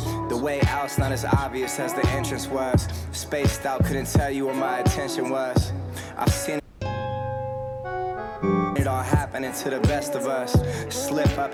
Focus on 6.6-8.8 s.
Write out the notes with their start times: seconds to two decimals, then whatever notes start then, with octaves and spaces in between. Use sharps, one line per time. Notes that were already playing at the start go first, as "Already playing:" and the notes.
6.81 G2 B2 C5 G#5
7.84 F#4 F#5
8.17 A3 G#4
8.42 G2 F3 G4 C#6 D6